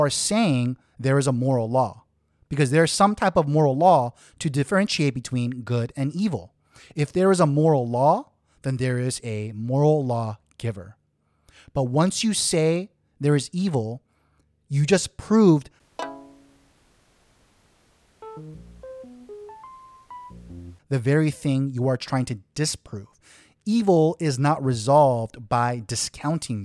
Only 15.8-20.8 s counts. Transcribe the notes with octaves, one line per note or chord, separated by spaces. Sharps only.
C#3 E4
A4
D#3
A#1
C5
B3
G#4
A5
C6
B5
A#1
F2